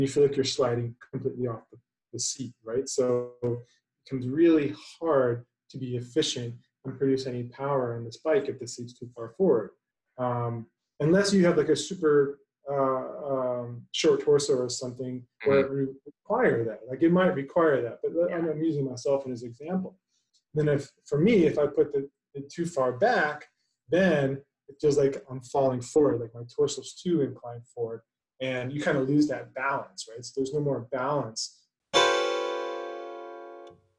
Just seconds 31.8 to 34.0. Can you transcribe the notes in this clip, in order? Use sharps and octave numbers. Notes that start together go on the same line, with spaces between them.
C#4 F4 G4 A4 B4 C5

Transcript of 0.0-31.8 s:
you feel like you're sliding completely off the, the seat right so it becomes really hard to be efficient and produce any power in this bike if the seat's too far forward um, unless you have like a super uh, um, short torso or something where it re- require that. Like it might require that, but I'm, I'm using myself as an example. Then if for me, if I put the, it too far back, then it feels like I'm falling forward, like my torso's too inclined forward, and you kind of lose that balance, right? So there's no more balance